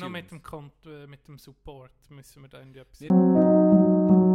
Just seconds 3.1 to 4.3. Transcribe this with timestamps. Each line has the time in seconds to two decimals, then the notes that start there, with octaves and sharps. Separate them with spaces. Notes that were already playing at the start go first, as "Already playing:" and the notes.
Already playing: F#3 C4
3.35 D#4
3.72 F#3
4.09 F#3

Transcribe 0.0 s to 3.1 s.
ich noch mit dem, Kont äh, mit dem Support, müssen wir da irgendwie etwas Wir